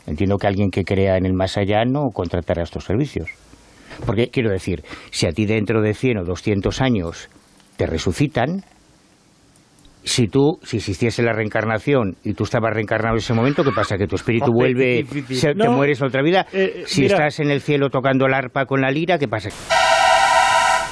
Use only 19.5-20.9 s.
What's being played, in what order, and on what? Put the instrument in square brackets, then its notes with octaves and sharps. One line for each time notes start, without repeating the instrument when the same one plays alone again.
[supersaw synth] E5 F#5 G5 A#5 B5 F6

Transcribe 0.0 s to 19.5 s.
Entiendo que alguien que crea en el más allá no contratará estos servicios. Porque quiero decir, si a ti dentro de 100 o 200 años te resucitan, si tú, si existiese la reencarnación y tú estabas reencarnado en ese momento, ¿qué pasa? ¿Que tu espíritu vuelve, te mueres otra vida? Eh, eh, si estás en el cielo tocando el arpa con la lira, ¿qué pasa?